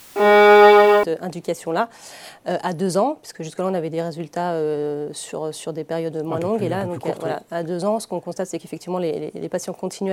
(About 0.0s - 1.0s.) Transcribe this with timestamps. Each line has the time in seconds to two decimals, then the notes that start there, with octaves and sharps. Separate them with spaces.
0.18 G#3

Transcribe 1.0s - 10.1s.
cette indication-là, à deux ans, puisque jusque-là, on avait des résultats sur, sur des périodes moins longues. et là, donc, voilà, à deux ans, ce qu'on constate, c'est qu'effectivement, les, patients continuent